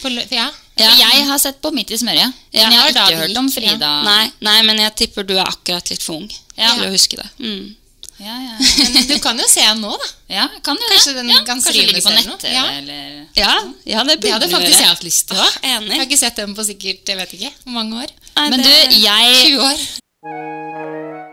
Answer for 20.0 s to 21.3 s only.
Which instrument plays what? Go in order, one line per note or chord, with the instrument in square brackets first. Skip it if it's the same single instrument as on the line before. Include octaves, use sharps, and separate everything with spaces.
[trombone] D#3 [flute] G#5
[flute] F#5
G#5
[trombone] D#3
[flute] C#5
D#5
E5
F#5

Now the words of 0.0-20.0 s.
på, ja. Ja. Jeg har sett på Midt i smøret, Ja, men jeg har ikke hørt om Frida. ja. Nei, nei, men jeg tipper du er akkurat litt for ung Ja. til å huske det. Mm. Ja, ja, Men du kan jo se den nå, da. ja, kan jo Kanskje den ja, kan ligger på nett Ja. eller Ja, ja, det Det hadde faktisk jeg hatt lyst til òg. Jeg har ikke sett den på sikkert jeg vet ikke, mange år. Nei, Men du, jeg, år.